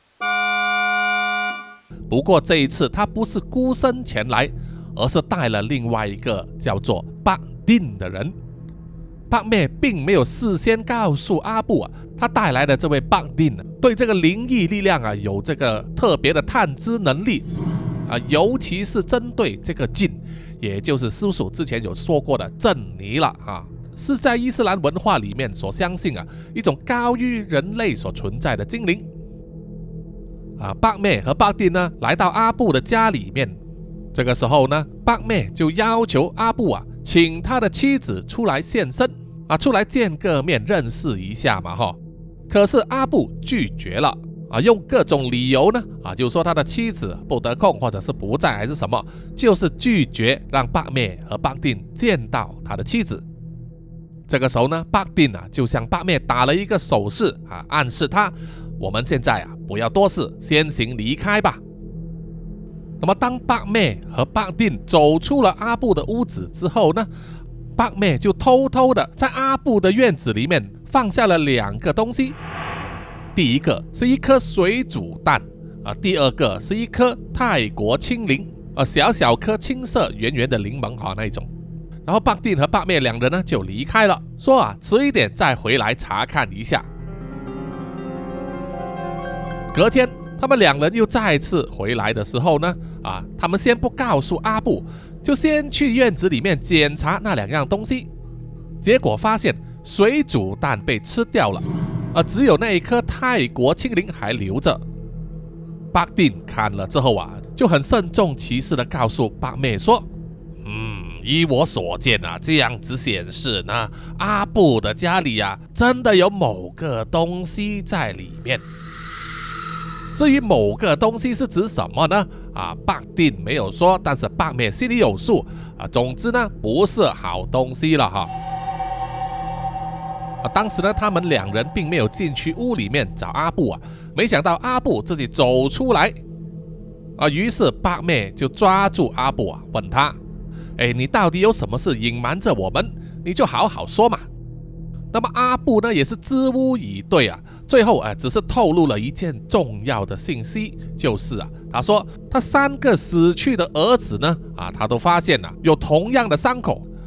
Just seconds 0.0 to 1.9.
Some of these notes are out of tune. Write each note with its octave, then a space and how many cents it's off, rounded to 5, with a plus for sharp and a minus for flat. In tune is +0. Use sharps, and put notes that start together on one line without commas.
G#3 +0 F#5 -40 D6 +0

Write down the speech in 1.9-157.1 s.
不过这一次他不是孤身前来。而是带了另外一个叫做巴丁的人。八妹并没有事先告诉阿布啊，他带来的这位巴丁对这个灵异力量啊有这个特别的探知能力啊，尤其是针对这个镜，也就是叔叔之前有说过的正尼了啊，是在伊斯兰文化里面所相信啊一种高于人类所存在的精灵啊。八妹和巴丁呢来到阿布的家里面。这个时候呢，八妹就要求阿布啊，请他的妻子出来现身啊，出来见个面，认识一下嘛哈。可是阿布拒绝了啊，用各种理由呢啊，就说他的妻子不得空，或者是不在，还是什么，就是拒绝让八妹和八定见到他的妻子。这个时候呢，八定啊就向八妹打了一个手势啊，暗示他，我们现在啊不要多事，先行离开吧。那么，当八妹和八定走出了阿布的屋子之后呢，八妹就偷偷的在阿布的院子里面放下了两个东西。第一个是一颗水煮蛋啊，第二个是一颗泰国青柠啊，小小颗青色圆圆的柠檬哈那一种。然后八定和八妹两人呢就离开了，说啊迟一点再回来查看一下。隔天。他们两人又再次回来的时候呢，啊，他们先不告诉阿布，就先去院子里面检查那两样东西，结果发现水煮蛋被吃掉了，啊，只有那一颗泰国青柠还留着。巴定看了之后啊，就很慎重其事的告诉八妹说：“嗯，依我所见啊，这样子显示呢，阿布的家里啊，真的有某个东西在里面。”至于某个东西是指什么呢？啊，八定没有说，但是八妹心里有数啊。总之呢，不是好东西了哈。啊，当时呢，他们两人并没有进去屋里面找阿布啊，没想到阿布自己走出来啊，于是八妹就抓住阿布啊，问他：“哎，你到底有什么事隐瞒着我们？你就好好说嘛。”那么阿布呢，也是支吾以对啊。最后啊，只是透露了一件重要的信息，就是啊，他说他三个死去的儿子呢，啊，他都发现了有同样的伤口，